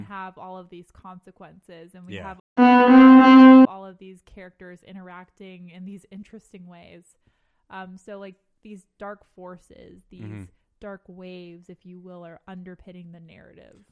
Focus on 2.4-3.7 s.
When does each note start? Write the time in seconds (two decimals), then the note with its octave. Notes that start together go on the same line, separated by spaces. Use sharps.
2.59 B3
2.89 C4
3.21 C4